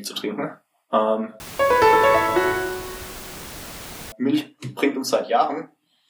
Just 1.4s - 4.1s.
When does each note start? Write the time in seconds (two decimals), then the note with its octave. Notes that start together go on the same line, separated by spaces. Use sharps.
1.59 C#5
1.70 B4
1.82 A4
1.93 A4
2.03 C#5
2.14 E5
2.36 F#4